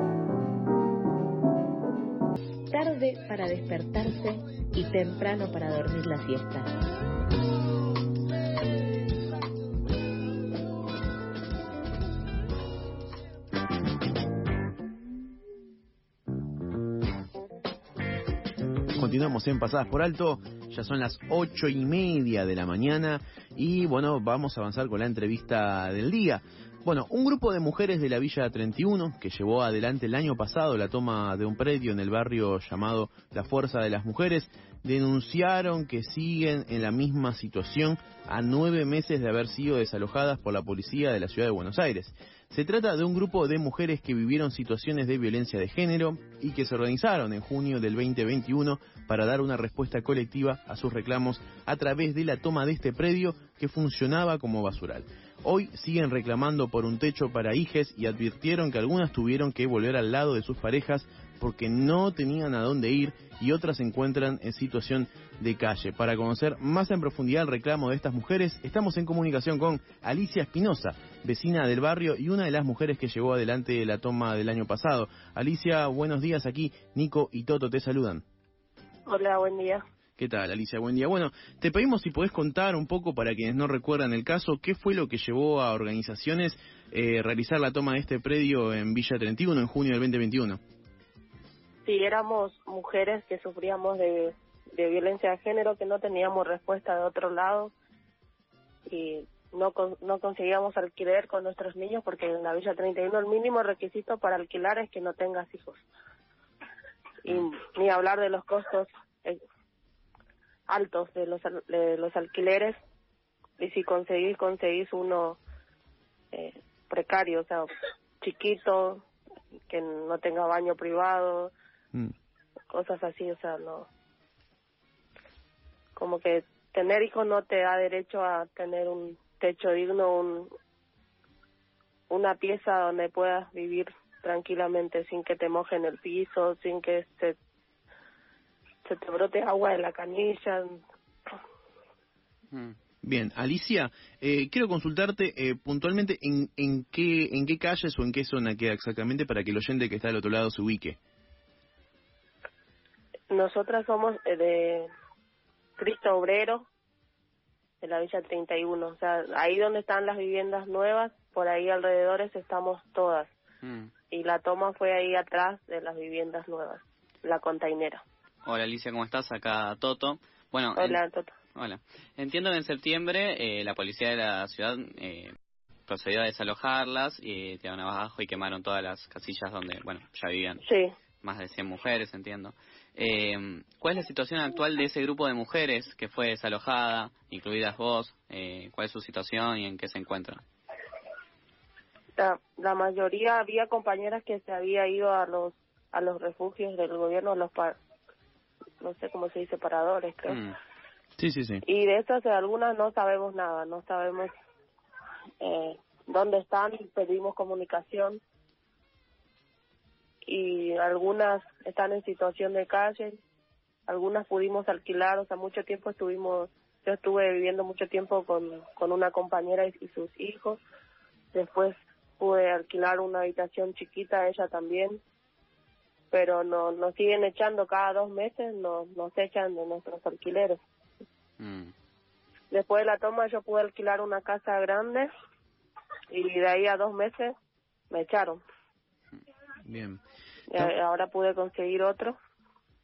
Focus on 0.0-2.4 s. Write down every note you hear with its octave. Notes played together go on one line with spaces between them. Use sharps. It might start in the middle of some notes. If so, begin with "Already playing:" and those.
Already playing: A2 E3 A3 D4 F#4
B2 G3 C4
G3 A#3 D#4 G4 A#4
C3 D#3 F#3
D3 F#3 A3 C4 E4
G#3 B3 D4
C3 D#3 F#3 A3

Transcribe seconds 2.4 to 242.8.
Tarde para despertarse y temprano para dormir la siesta. Continuamos en Pasadas por Alto, ya son las ocho y media de la mañana y bueno, vamos a avanzar con la entrevista del día. Bueno, un grupo de mujeres de la Villa 31 que llevó adelante el año pasado la toma de un predio en el barrio llamado La Fuerza de las Mujeres denunciaron que siguen en la misma situación a nueve meses de haber sido desalojadas por la policía de la ciudad de Buenos Aires. Se trata de un grupo de mujeres que vivieron situaciones de violencia de género y que se organizaron en junio del 2021 para dar una respuesta colectiva a sus reclamos a través de la toma de este predio que funcionaba como basural. Hoy siguen reclamando por un techo para hijes y advirtieron que algunas tuvieron que volver al lado de sus parejas porque no tenían a dónde ir y otras se encuentran en situación de calle. Para conocer más en profundidad el reclamo de estas mujeres, estamos en comunicación con Alicia Espinosa, vecina del barrio y una de las mujeres que llevó adelante la toma del año pasado. Alicia, buenos días aquí. Nico y Toto te saludan. Hola, buen día. ¿Qué tal, Alicia? Buen día. Bueno, te pedimos si podés contar un poco para quienes no recuerdan el caso, qué fue lo que llevó a organizaciones eh, realizar la toma de este predio en Villa 31 en junio del 2021. Sí, éramos mujeres que sufríamos de, de violencia de género, que no teníamos respuesta de otro lado y no, no conseguíamos alquiler con nuestros niños porque en la Villa 31 el mínimo requisito para alquilar es que no tengas hijos. Y ni hablar de los costos eh, altos de los, de los alquileres y si conseguís, conseguís uno eh, precario, o sea, chiquito, que no tenga baño privado, mm. cosas así, o sea, no. Como que tener hijos no te da derecho a tener un techo digno, un, una pieza donde puedas vivir tranquilamente sin que te mojen el piso, sin que se, se te brote agua de la canilla. Mm. Bien, Alicia, eh, quiero consultarte eh, puntualmente en, en, qué, en qué calles o en qué zona queda exactamente para que el oyente que está al otro lado se ubique. Nosotras somos eh, de Cristo Obrero, de la Villa 31. O sea, ahí donde están las viviendas nuevas, por ahí alrededores estamos todas. Mm. Y la toma fue ahí atrás de las viviendas nuevas, la containera. Hola Alicia, ¿cómo estás? Acá Toto. Bueno, Hola, Toto. Hola. Entiendo que en septiembre eh, la policía de la ciudad eh, procedió a desalojarlas y tiraron abajo y quemaron todas las casillas donde, bueno, ya vivían sí. más de 100 mujeres, entiendo. Eh, ¿Cuál es la situación actual de ese grupo de mujeres que fue desalojada, incluidas vos? Eh, ¿Cuál es su situación y en qué se encuentran? La, la mayoría había compañeras que se había ido a los a los refugios del gobierno, los par, no sé cómo se dice, paradores, creo. Mm. Sí, sí, sí. Y de estas, algunas no sabemos nada, no sabemos eh, dónde están, pedimos comunicación y algunas están en situación de calle, algunas pudimos alquilar, o sea, mucho tiempo estuvimos, yo estuve viviendo mucho tiempo con, con una compañera y, y sus hijos, después pude alquilar una habitación chiquita, ella también, pero no, nos siguen echando cada dos meses, nos, nos echan de nuestros alquileres. Mm. Después de la toma yo pude alquilar una casa grande y de ahí a dos meses me echaron. Bien. Y ahora pude conseguir otro.